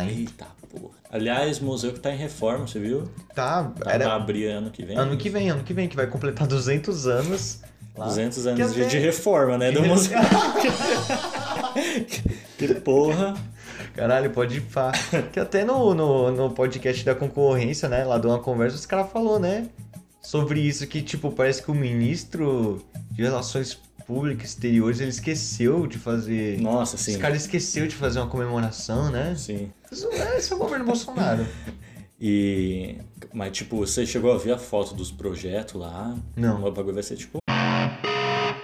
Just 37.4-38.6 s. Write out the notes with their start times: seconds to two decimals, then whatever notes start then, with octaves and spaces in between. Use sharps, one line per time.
37.49 C3 A3
38.05 C2 G#4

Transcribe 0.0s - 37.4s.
hein? Eita porra. Aliás, museu que tá em reforma, você viu? Tá, Tá pra era abrir ano que vem. ano que vem, ano que vem, que vai completar 200 anos. lá. 200 Que anos de, de reforma, né? Do museu. que porra. Caralho, pode ir pá. Que até no, no, no podcast da concorrência, né? Lá de uma conversa, os caras falou, né? Sobre isso que, tipo, parece que o ministro de Relações Públicas Exteriores, ele esqueceu de fazer... Nossa, Esse sim. cara esqueceu de fazer uma comemoração, né? Sim. Isso é, esse é o governo Bolsonaro. E. Mas, tipo, você chegou a ver a foto dos projetos lá? Não. O bagulho vai ser tipo